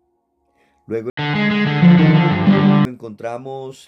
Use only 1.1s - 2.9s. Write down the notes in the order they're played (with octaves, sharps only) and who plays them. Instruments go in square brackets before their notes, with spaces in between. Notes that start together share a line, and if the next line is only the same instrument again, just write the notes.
[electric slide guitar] D3
G#3
G#3
D3
[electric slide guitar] D3 [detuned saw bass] F3
[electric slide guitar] D3 [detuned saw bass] D#3
[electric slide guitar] D3 [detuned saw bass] F3
[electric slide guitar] G2
[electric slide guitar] D3 [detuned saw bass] G3
[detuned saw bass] G3